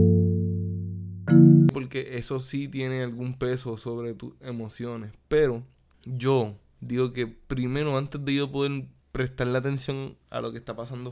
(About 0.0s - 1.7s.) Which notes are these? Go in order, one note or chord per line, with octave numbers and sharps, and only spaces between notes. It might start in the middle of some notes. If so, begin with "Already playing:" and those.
Already playing: G2 F3 A#3 F4 A4
D3 F3 A#3 E4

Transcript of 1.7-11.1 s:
Porque eso sí tiene algún peso sobre tus emociones. Pero yo digo que primero, antes de yo poder prestarle atención a lo que está pasando